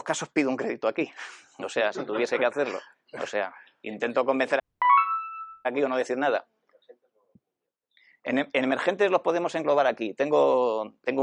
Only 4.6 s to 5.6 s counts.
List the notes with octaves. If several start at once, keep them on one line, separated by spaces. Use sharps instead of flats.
B5
C#6
E6